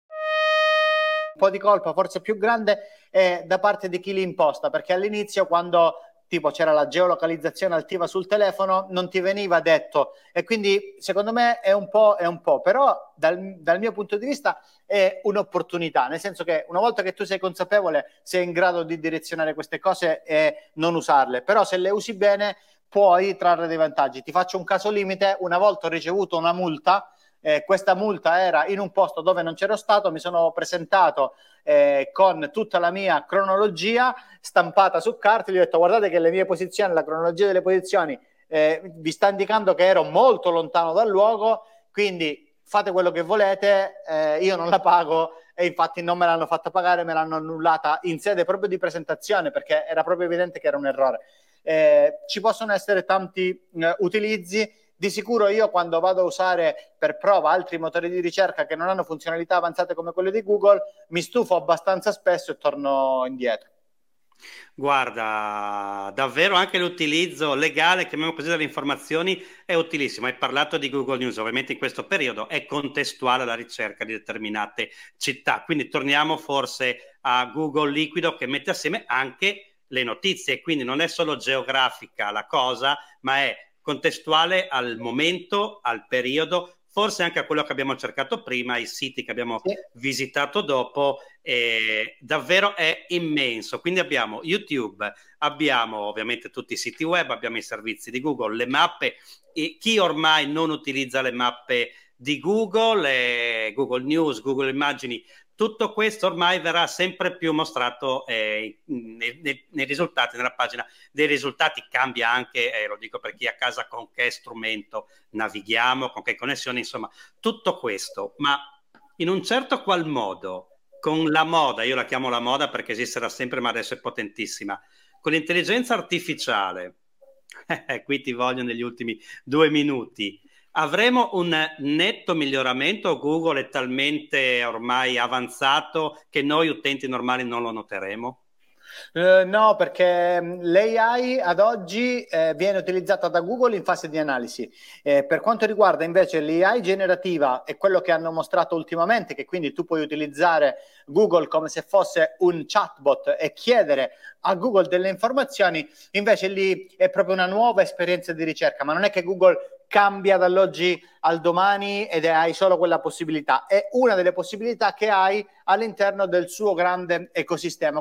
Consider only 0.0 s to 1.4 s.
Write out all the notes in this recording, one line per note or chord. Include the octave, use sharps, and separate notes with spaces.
D#5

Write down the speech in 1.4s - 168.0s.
po' di colpa forse più grande è da parte di chi li imposta, perché all'inizio quando tipo c'era la geolocalizzazione attiva sul telefono, non ti veniva detto. E quindi secondo me è un po', è un po', però dal, dal, mio punto di vista è un'opportunità, nel senso che una volta che tu sei consapevole, sei in grado di direzionare queste cose e non usarle, però se le usi bene puoi trarre dei vantaggi. Ti faccio un caso limite, una volta ho ricevuto una multa eh, questa multa era in un posto dove non c'ero stato, mi sono presentato eh, con tutta la mia cronologia stampata su carta, gli ho detto guardate che le mie posizioni, la cronologia delle posizioni eh, vi sta indicando che ero molto lontano dal luogo, quindi fate quello che volete, eh, io non la pago. E infatti non me l'hanno fatta pagare, me l'hanno annullata in sede proprio di presentazione perché era proprio evidente che era un errore. Eh, ci possono essere tanti eh, utilizzi, di sicuro io quando vado a usare per prova altri motori di ricerca che non hanno funzionalità avanzate come quelle di Google, mi stufo abbastanza spesso e torno indietro. Guarda, davvero anche l'utilizzo legale, chiamiamo così, delle informazioni è utilissimo. Hai parlato di Google News, ovviamente in questo periodo è contestuale alla ricerca di determinate città. Quindi torniamo forse a Google Liquido che mette assieme anche le notizie, quindi non è solo geografica la cosa, ma è contestuale al momento, al periodo, forse anche a quello che abbiamo cercato prima, ai siti che abbiamo sì. visitato dopo, eh, davvero è immenso. Quindi abbiamo YouTube, abbiamo ovviamente tutti i siti web, abbiamo i servizi di Google, le mappe, e chi ormai non utilizza le mappe di Google, eh, Google News, Google Immagini, tutto questo ormai verrà sempre più mostrato eh, nei, nei, nei, risultati, nella pagina dei risultati. Cambia anche, eh, lo dico per chi è a casa, con che strumento navighiamo, con che connessione, insomma, tutto questo, ma in un certo qual modo, con la moda, io la chiamo la moda perché esisterà sempre, ma adesso è potentissima, con l'intelligenza artificiale, qui ti voglio negli ultimi due minuti, Avremo un netto miglioramento? Google è talmente ormai avanzato che noi utenti normali non lo noteremo? Uh, no, perché mm, l'AI ad oggi eh, viene utilizzata da Google in fase di analisi. Eh, per quanto riguarda invece l'AI generativa e quello che hanno mostrato ultimamente, che quindi tu puoi utilizzare Google come se fosse un chatbot e chiedere a Google delle informazioni, invece lì è proprio una nuova esperienza di ricerca, ma non è che Google cambia dall'oggi al domani ed hai solo quella possibilità. È una delle possibilità che hai all'interno del suo grande ecosistema.